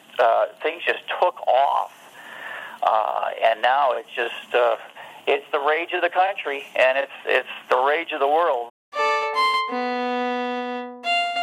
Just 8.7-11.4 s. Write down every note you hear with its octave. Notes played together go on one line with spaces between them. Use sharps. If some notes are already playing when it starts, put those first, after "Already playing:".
A4 D5
C6
B3
F5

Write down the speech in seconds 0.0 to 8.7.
uh, things just took off, uh, and now it's just uh, it's the rage of the country, and it's it's the rage of the world.